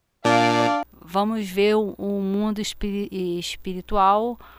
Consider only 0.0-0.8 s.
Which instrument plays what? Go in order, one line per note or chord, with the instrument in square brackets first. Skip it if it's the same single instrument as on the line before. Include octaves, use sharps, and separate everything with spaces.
[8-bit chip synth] A#2 [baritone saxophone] D4 [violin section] D5 F5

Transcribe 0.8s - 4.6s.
vamos ver o, o mundo espiritual,